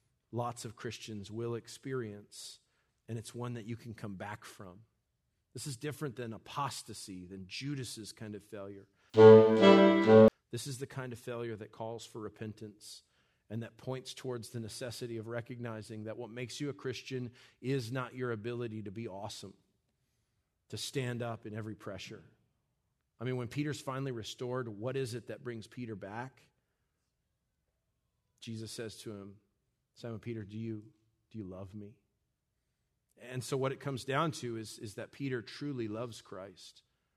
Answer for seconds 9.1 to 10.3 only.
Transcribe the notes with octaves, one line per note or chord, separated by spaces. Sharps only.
A2
G3 E4
A2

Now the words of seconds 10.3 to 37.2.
This is the kind of failure that calls for repentance and that points towards the necessity of recognizing that what makes you a Christian is not your ability to be awesome, to stand up in every pressure. I mean, when Peter's finally restored, what is it that brings Peter back? Jesus says to him, Simon Peter, do you, do you love me? And so, what it comes down to is, is that Peter truly loves Christ.